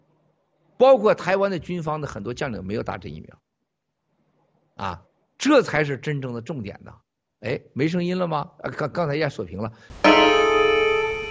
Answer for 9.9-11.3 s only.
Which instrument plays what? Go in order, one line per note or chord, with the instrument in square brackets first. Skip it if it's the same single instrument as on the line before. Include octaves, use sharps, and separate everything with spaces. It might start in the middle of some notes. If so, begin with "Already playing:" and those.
[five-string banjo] D#4 F4 E5 [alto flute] G#4 [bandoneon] A4 [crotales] D7 D#7 F#7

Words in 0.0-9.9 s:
包括台湾的军方的很多将领没有打真疫苗，啊，这才是真正的重点呢。哎，没声音了吗？啊，刚刚才一下锁屏了。